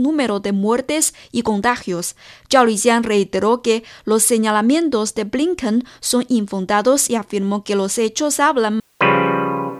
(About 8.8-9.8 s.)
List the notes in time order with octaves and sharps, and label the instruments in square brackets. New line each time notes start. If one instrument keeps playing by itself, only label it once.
[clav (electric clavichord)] C#3 F3 G3 B4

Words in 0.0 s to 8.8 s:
número de muertes y contagios. Zhao Lijian reiteró que los señalamientos de Blinken son infundados y afirmó que los hechos hablan